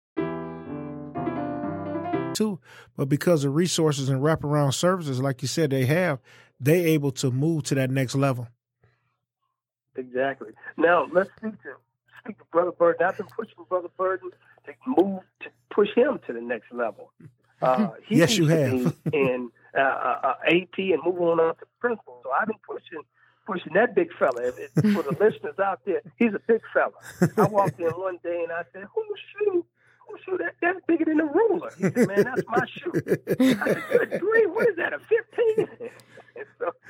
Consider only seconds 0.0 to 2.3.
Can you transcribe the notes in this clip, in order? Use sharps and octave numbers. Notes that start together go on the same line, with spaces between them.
E2 E3 E4 G4
E2 D3
E2 C3 E3 F4
E4
D4 F4
G2 E3
D4
E4
F4
C3 E3 E4 G4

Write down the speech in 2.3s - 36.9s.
too. But because of resources and wraparound services, like you said, they have, they able to move to that next level. Exactly. Now let's speak to speak to Brother Burden. I've been pushing Brother Burden to move to push him to the next level. Uh, Yes, you have. in uh, uh, uh, AP and moving on up to principal. So I've been pushing pushing that big fella. If it, for the listeners out there, he's a big fella. I walked in one day and I said, "Whose shoe? Whose shoe? That that's bigger than a ruler." He said, "Man, that's my shoe." I said, "Good what is that? A 15? and so